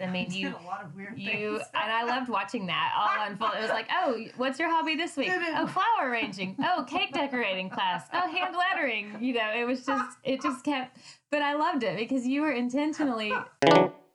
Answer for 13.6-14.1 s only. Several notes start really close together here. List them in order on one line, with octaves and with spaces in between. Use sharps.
C#3 E3 D4 F#3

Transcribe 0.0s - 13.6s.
I mean, I you a lot of weird you things. and I loved watching that all unfold. It was like, oh, what's your hobby this week? Oh, flower arranging. Oh, cake decorating class. Oh, hand lettering. You know, it was just it just kept. But I loved it because you were intentionally